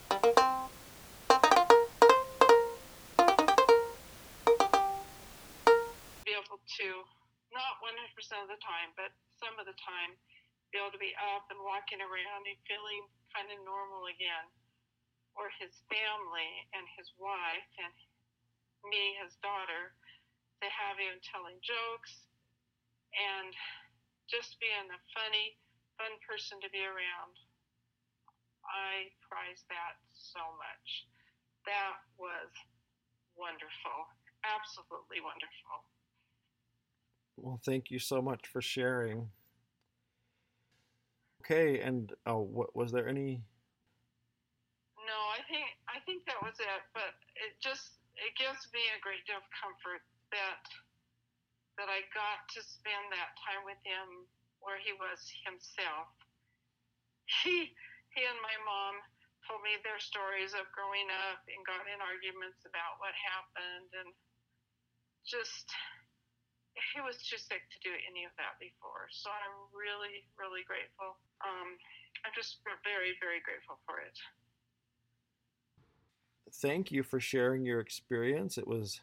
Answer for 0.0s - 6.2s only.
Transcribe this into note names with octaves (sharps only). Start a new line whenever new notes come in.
G3
A#3
C4
C4
D#4
G4
F4
A#4
A#4
C5
C5
A#4
F4
G4
D#4
G4
C5
A#4
A#4
G4
G4
A#4